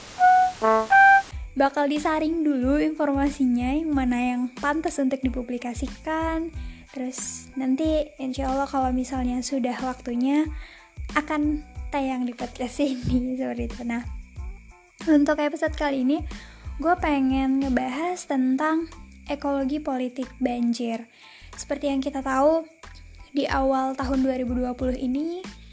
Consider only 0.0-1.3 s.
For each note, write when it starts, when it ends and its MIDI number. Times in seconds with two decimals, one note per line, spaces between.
0.20 0.47 78
0.62 0.83 57
0.91 1.17 79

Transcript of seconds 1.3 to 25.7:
Bakal disaring dulu informasinya yang mana yang pantas untuk dipublikasikan terus nanti insya Allah kalau misalnya sudah waktunya akan tayang di podcast ini seperti itu nah untuk episode kali ini, gue pengen ngebahas tentang ekologi politik banjir. Seperti yang kita tahu, di awal tahun 2020 ini